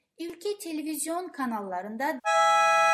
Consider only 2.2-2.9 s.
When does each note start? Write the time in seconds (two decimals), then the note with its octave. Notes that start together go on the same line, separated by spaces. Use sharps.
2.26 E5 G#5